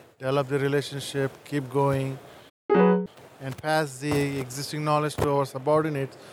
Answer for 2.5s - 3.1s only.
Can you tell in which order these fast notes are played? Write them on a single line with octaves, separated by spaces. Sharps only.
G#4 F#3 B4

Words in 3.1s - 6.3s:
and pass the existing knowledge to our subordinates